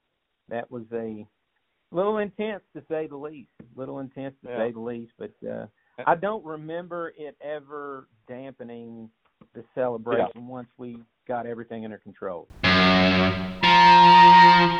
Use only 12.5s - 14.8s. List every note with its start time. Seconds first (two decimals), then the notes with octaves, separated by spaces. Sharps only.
12.64 F#2
13.64 F3 A#5